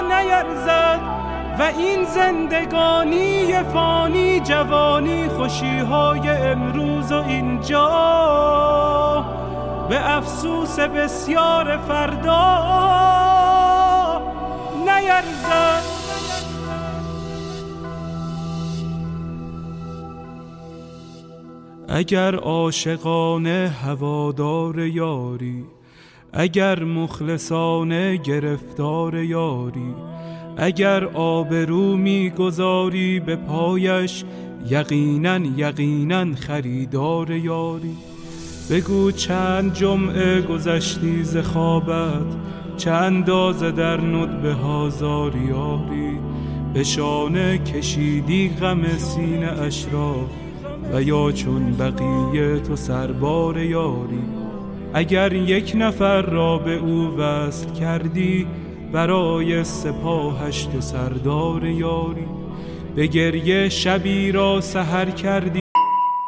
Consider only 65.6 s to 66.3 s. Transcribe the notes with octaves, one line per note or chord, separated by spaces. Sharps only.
B5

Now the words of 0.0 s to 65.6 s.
نیرزد. و این زندگانی فانی جوانی خوشیهای امروز و اینجا. به افسوس بسیار فردا نیرزد. اگر عاشقانه هوادار یاری اگر مخلصانه گرفتار یاری اگر آبرو می‌گذاری به پایش یقینا یقینا خریدار یاری. بگو چند جمعه گذشتی ز خوابت چند اندازه در ندبه هازار یاری به شانه کشیدی غم سینه اشرا و یا چون بقیه تو سربار یاری. اگر یک نفر را به او وصل کردی برای سپاهش تو سردار یاری. به گریه شبی را سهر کردی